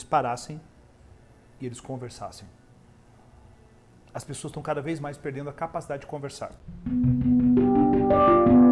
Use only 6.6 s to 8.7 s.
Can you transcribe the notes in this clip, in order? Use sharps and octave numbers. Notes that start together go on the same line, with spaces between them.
F3
B3
C3
B3
B3
G4
D4
G4
D5
F4
B3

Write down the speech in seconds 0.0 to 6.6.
parassem e eles conversassem as pessoas estão cada vez mais perdendo a capacidade de conversar.